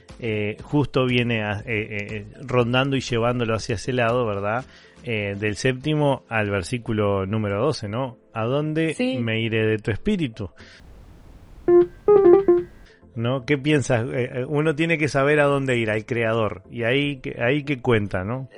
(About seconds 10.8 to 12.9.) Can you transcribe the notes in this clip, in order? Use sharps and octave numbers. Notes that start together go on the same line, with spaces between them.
F4
G#4
G4
F4
G4
F4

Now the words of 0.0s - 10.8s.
eh, justo viene eh, eh, rondando y llevándolo hacia ese lado, ¿verdad? del séptimo al versículo número 12, ¿no? ¿A dónde me iré de tu espíritu?